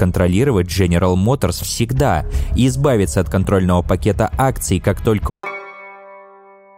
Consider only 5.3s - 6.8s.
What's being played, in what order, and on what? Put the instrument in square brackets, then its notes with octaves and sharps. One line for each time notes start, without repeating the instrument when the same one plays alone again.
[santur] G3 C#6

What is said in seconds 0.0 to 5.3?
контролировать General Motors всегда и избавиться от контрольного пакета акций, как только